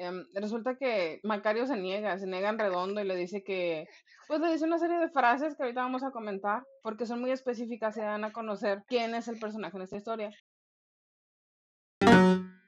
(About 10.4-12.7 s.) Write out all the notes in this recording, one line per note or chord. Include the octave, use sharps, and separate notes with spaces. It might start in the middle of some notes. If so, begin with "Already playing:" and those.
G3
A#3
F#3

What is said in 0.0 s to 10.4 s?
em, resulta que Macario se niega, se niega en redondo y le dice que, pues le dice una serie de frases que ahorita vamos a comentar, porque son muy específicas y dan a conocer quién es el personaje en esta historia.